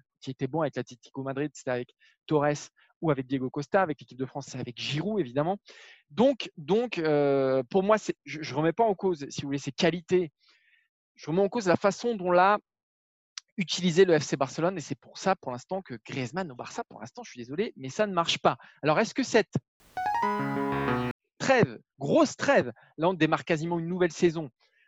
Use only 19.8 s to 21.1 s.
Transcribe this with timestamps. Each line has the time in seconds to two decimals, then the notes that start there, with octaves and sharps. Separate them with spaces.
19.97 F#5
20.06 G#5
20.14 A#5
20.22 G#3 B5
20.39 C#3
20.56 C#3
20.72 C#2
20.88 B2